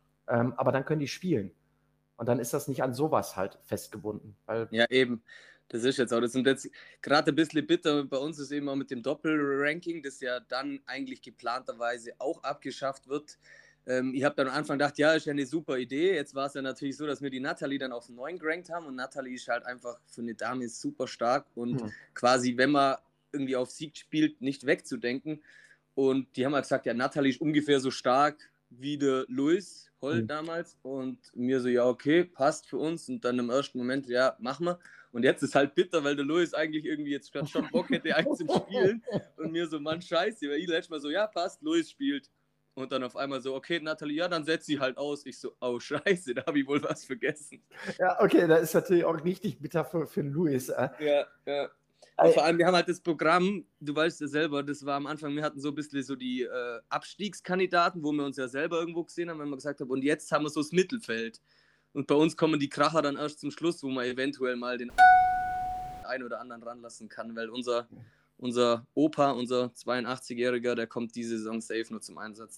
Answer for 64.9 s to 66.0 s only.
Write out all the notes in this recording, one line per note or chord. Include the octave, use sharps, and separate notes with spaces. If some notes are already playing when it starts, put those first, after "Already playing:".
F#5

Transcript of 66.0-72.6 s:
einen oder anderen ranlassen kann, weil unser unser Opa, unser 82-Jähriger, der kommt diese Saison safe nur zum Einsatz.